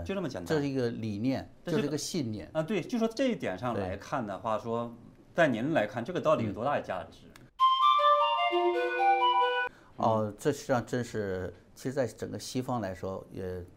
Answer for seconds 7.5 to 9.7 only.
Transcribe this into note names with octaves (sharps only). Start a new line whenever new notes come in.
C6
D6
D5
A#5
F5
F4
B4
G5
B5
B4